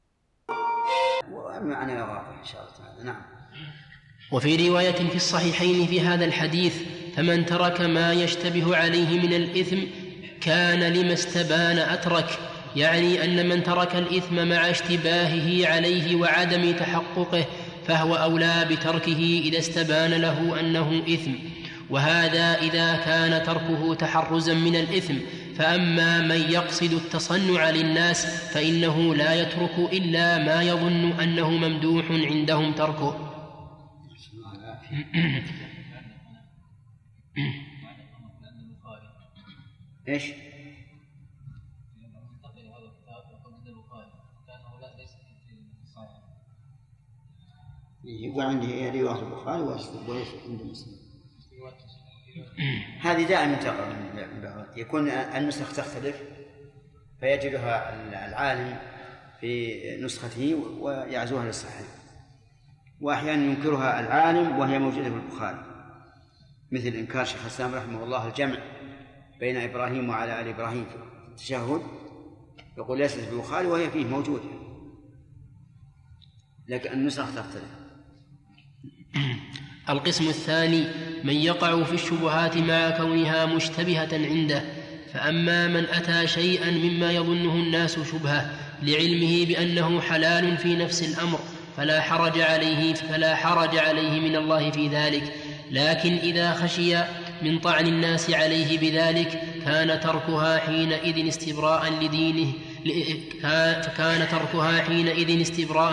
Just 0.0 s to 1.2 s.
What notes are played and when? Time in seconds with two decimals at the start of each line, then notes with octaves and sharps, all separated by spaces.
0.49 A#4 D6
0.87 B4 C5 F5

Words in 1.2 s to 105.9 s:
معنى واضح إن شاء الله تعالى. نعم. وفي رواية في الصحيحين في هذا الحديث فمن ترك ما يشتبه عليه من الإثم كان لما استبان أترك يعني أن من ترك الإثم مع اشتباهه عليه وعدم تحققه فهو أولى بتركه إذا استبان له أنه إثم. وهذا إذا كان تركه تحرزا من الإثم. فأما من يقصد التصنع للناس فإنه لا يترك إلا ما يظن أنه ممدوح عندهم تركه. إيش؟ يقول عندي رواية البخاري وليس عند مسلم هذه دائما تقع يكون النسخ تختلف فيجدها العالم في نسخته ويعزوها للصحيح. واحيانا ينكرها العالم وهي موجودة في البخاري. مثل إنكار شيخ الإسلام رحمه الله الجمع. بين إبراهيم وعلى آل إبراهيم في التشهد يقول ليست البخاري وهي فيه موجودة. لكن النسخ تختلف. القسم الثاني من يقع في الشبهات مع كونها مشتبهة عنده فأما من أتى شيئا مما يظنه الناس شبهة لعلمه بأنه حلال في نفس الأمر فلا حرج عليه فلا حرج عليه من الله في ذلك. لكن إذا خشي من طعن الناس عليه بذلك كان تركها حينئذ استبراء لدينه فكان تركها حينئذ استبراء